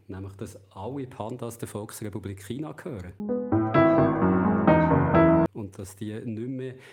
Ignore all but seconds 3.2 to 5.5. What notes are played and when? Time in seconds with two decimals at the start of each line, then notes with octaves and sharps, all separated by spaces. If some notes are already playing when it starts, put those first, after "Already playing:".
Already playing: G#3
3.29 B3
3.52 A2
3.74 G#1 E4
3.98 G#1
4.22 F#2
4.45 G#3
4.67 E2 D#4
4.90 F#1
5.14 E2 E4